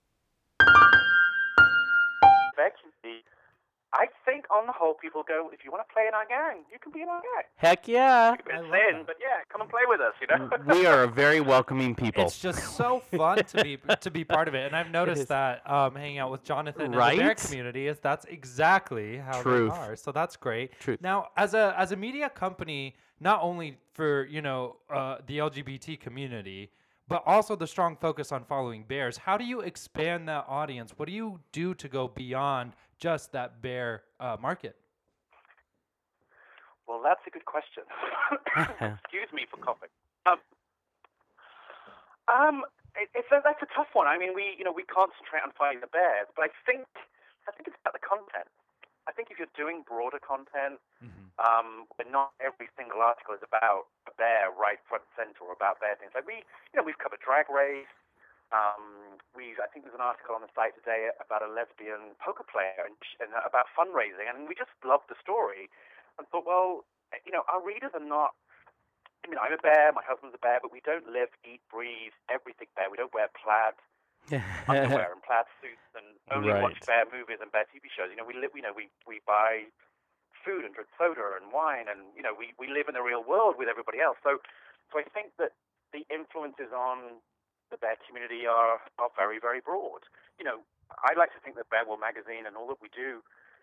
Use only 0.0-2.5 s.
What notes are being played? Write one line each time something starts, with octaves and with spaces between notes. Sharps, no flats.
G6
F6
D6
F6
G6
F6
G5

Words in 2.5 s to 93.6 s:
bear community, I think on the whole, people go, if you want to play in our gang, you can be in our gang. Heck yeah. You're a I bit love thin, that. but yeah, come and play with us, you know? we are a very welcoming people. It's just so fun to be to be part of it, and I've noticed that um, hanging out with Jonathan in the Right? bear community is that's exactly how Truth. they are. So that's great. Truth. Now, as a as a media company, not only for you know uh, the LGBT community, but also the strong focus on following bears. How do you expand that audience? What do you do to go beyond just that bear uh, market? Well, that's a good question. Excuse me for coughing. Um, um, it, it's a, that's a tough one. I mean, we you know we concentrate on finding the bears, but I think I think it's about the content. I think if you're doing broader content, um, where not every single article is about a bear right front and center or about bear things. Like we, you know, we've covered drag race, Um, we, I think there's an article on the site today about a lesbian poker player and, and about fundraising, and we just loved the story and thought, well, you know, our readers are not. I mean, I'm a bear, my husband's a bear, but we don't live, eat, breathe everything bear. We don't wear plaid underwear and plaid suits and only Right. watch bad movies and bad TV shows. You know, we live. You know, we we buy food and drink soda and wine, and you know, we we live in the real world with everybody else. So, so I think that the influences on the bear community are are very very broad. You know, I like to think that Bear World magazine and all that we do,